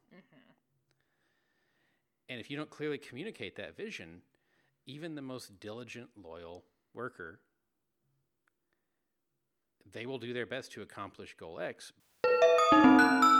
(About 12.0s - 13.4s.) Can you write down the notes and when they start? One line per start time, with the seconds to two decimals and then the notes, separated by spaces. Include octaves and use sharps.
12.24 B4
12.42 E5
12.58 D#6
12.72 D#4
12.84 C4
12.99 F#6
13.22 E6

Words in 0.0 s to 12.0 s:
Mm-hmm. And if you don't clearly communicate that vision, even the most diligent, loyal worker, they will do their best to accomplish goal X.